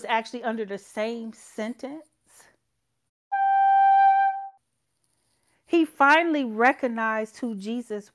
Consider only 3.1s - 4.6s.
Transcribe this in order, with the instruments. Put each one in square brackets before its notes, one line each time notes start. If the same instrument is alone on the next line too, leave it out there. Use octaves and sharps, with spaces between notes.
[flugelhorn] G5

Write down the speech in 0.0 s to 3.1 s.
actually under the same sentence.